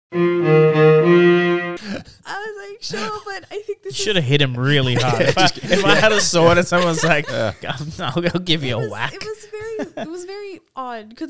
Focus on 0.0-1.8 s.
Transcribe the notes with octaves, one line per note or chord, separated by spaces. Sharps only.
F3
D#3
D#3
F3